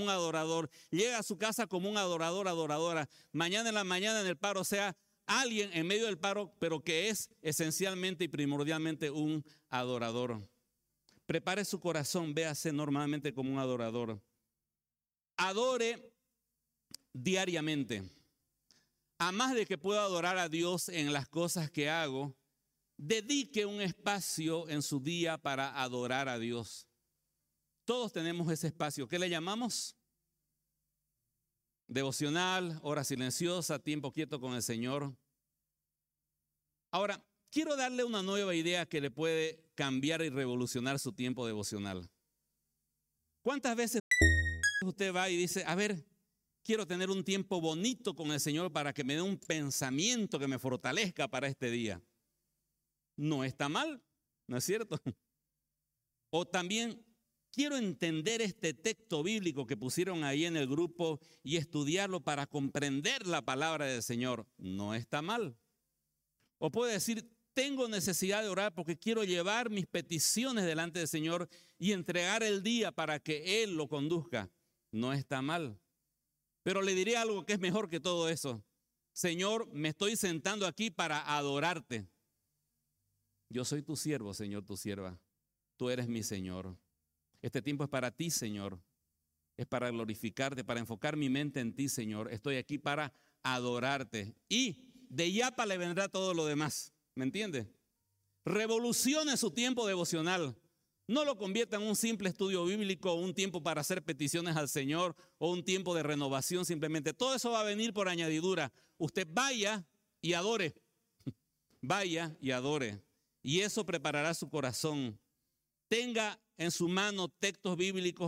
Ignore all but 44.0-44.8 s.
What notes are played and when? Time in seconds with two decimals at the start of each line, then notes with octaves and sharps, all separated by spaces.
44.11 B6
44.21 E2 A#6
44.63 G#6